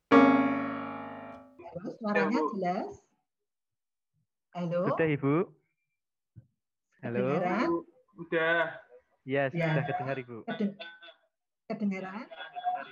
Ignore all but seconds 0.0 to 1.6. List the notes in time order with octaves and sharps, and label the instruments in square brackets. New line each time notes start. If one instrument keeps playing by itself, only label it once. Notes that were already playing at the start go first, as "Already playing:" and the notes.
[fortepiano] G#1 A#3 C#4 D6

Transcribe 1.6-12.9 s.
Halo, suaranya ya, Bu. jelas? Halo? Sudah Ibu. Halo? Kedengaran? Udah. Ya, sudah ya. kedengar Ibu. Keden kedengaran?